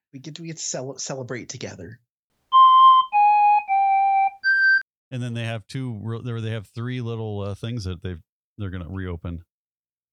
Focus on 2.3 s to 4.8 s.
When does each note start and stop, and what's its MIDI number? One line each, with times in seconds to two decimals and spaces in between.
2.52 3.00 84
3.13 3.58 80
3.68 4.26 79
4.43 4.77 91